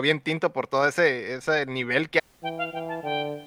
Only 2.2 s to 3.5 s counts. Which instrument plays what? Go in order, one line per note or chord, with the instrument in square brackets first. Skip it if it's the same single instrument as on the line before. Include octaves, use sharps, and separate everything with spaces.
[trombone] E3 [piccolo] G5
[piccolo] F5
[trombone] E3 [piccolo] G5
[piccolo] A5
[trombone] D3 [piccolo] G5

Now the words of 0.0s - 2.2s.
bien tinto por todo ese, ese nivel que